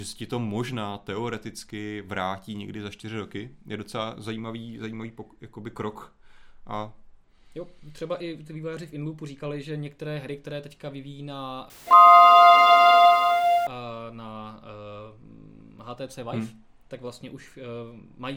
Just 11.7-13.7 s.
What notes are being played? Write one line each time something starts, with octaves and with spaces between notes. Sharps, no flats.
F5 C6 D#6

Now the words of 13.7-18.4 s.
eh, na uh, eh, HTC Vive, hmm. tak vlastně už uh, mají